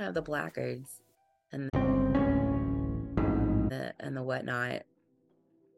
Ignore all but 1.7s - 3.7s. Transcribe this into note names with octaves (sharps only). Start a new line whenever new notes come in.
G1 C#2 C4
D1 A1 C#4
A1 F2 G#2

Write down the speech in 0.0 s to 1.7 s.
have the placards and